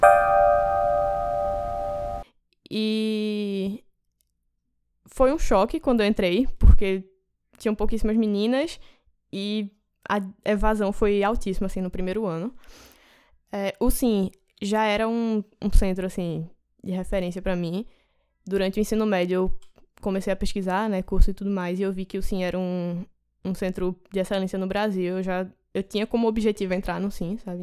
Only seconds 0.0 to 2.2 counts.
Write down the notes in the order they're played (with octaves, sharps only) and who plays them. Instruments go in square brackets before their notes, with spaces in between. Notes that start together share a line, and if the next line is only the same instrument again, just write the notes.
[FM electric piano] D5 F5 G5 D#6